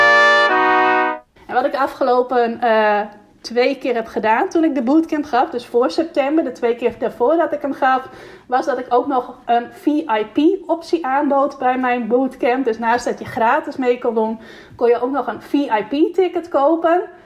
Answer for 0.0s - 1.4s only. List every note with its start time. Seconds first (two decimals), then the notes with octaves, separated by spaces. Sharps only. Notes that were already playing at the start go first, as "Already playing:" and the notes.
Already playing: A#3 F4 G#4 D5
0.49 B3 D#4 F#4